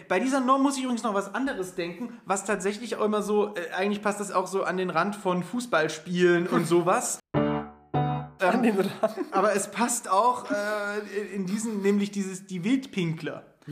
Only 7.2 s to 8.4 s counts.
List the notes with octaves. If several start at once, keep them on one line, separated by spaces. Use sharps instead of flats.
D2 D3 A3 D4
D2 D3 B3